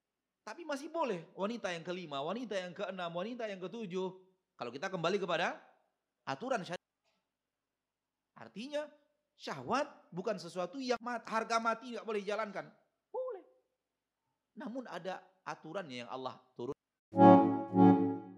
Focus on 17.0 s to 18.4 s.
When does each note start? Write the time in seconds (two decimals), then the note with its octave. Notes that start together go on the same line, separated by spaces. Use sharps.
17.15 A2 F#3 C#4
17.71 A2 F#3 C#4